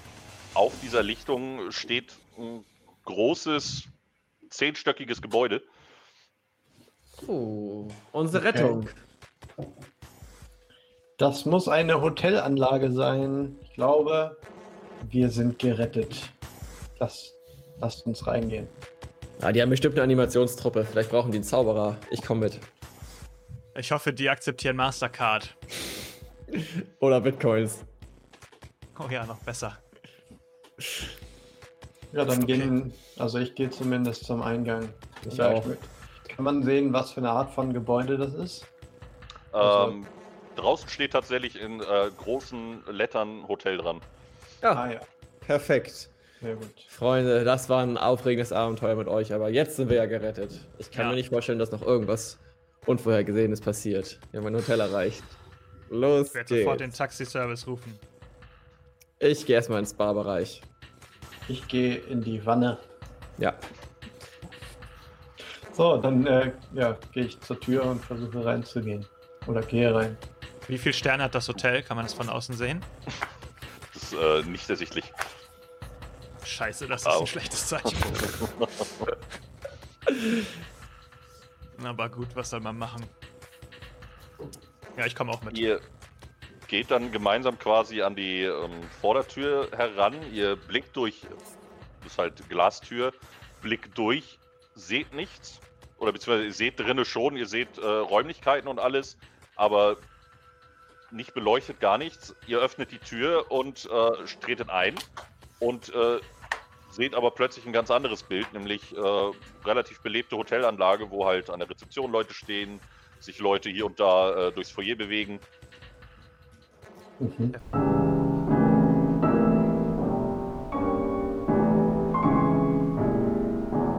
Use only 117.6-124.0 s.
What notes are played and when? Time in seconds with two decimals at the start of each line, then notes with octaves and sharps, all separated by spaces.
117.73 C#2 C#3 E3 G3 E6
118.48 F1 F2 C#3 E3 A#3
119.23 F1 F2 E3 A#3 E4 E6
119.98 G1 F2 C3 G3
120.72 G2 G3 A#3 C#4 C#6
121.48 F1 E2 E3 G3
122.14 C6
122.23 F2 C#3 E3 G#3 E4 C#6
122.97 C2 A#2 G#3 E4
123.73 E1 E2 E3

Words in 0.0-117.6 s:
auf dieser Lichtung steht ein großes, zehnstöckiges Gebäude. Oh, unsere Okay. Rettung. Das muss eine Hotelanlage sein. Ich glaube, wir sind gerettet. Lass, lasst uns reingehen. Ja, die haben bestimmt eine Animationstruppe. Vielleicht brauchen die einen Zauberer. Ich komme mit. Ich hoffe, die akzeptieren Mastercard. Oder Bitcoins. Oh ja, noch besser. Ja, dann Okay. gehen, also ich gehe zumindest zum Eingang. Ich Ja, auch. mit- Kann man sehen, was für eine Art von Gebäude das ist? Also- Ähm, draußen steht tatsächlich in äh, großen Lettern Hotel dran. Ja, Ah ja. perfekt. Sehr gut. Freunde, das war ein aufregendes Abenteuer mit euch, aber jetzt sind wir ja gerettet. Ich kann Ja. mir nicht vorstellen, dass noch irgendwas Unvorhergesehenes passiert. Wir haben ein Hotel erreicht. Los Ich werde sofort den geht's. Taxiservice rufen. Ich gehe erstmal ins Barbereich. Ich gehe in die Wanne. Ja. So, dann äh, ja, gehe ich zur Tür und versuche reinzugehen. Oder gehe rein. Wie viele Sterne hat das Hotel? Kann man das von außen sehen? Das ist äh, nicht ersichtlich. Scheiße, das ist ein schlechtes Zeichen. Aber gut, was soll man machen? Ja, ich komme auch mit. Ihr geht dann gemeinsam quasi an die ähm, Vordertür heran. Ihr blickt durch, das ist halt Glastür, blickt durch, seht nichts. Oder beziehungsweise ihr seht drinnen schon, ihr seht äh, Räumlichkeiten und alles, aber nicht beleuchtet gar nichts. Ihr öffnet die Tür und äh, tretet ein und äh, seht aber plötzlich ein ganz anderes Bild, nämlich äh, relativ belebte Hotelanlage, wo halt an der Rezeption Leute stehen, sich Leute hier und da äh, durchs Foyer bewegen. Mhm.